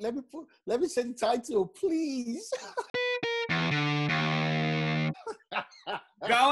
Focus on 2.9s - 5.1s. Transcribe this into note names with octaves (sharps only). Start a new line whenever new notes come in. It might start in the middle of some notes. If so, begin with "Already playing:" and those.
B4
A#4
E2
D3
D#2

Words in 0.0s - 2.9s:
let me put. Let me say the title, please.